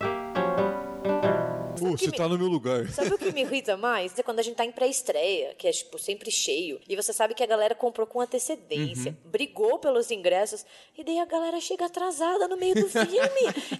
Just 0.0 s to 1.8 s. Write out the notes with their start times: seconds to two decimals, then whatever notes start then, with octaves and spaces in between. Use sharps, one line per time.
0.01 A#3 G4 E5
0.35 F3 F#3 C#4 G4
0.58 G3 B3
1.05 G3 D4
1.23 B2 E3 F3 G3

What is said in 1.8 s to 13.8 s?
Pô, que você me- tá no meu lugar. Sabe o que me irrita mais? É quando a gente tá em pré-estreia, que é, tipo, sempre cheio. E você sabe que a galera comprou com antecedência, Uhum. brigou pelos ingressos. E daí a galera chega atrasada no meio do filme.